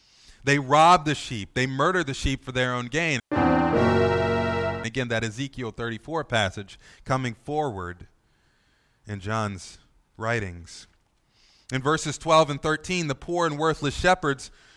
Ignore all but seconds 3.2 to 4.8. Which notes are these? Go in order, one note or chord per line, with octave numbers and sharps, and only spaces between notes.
E2 C4 D4
F#1 A#2 F#4 A#4 E5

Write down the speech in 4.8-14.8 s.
Again, that Ezekiel 34 passage coming forward in John's writings. In verses 12 and 13, the poor and worthless shepherds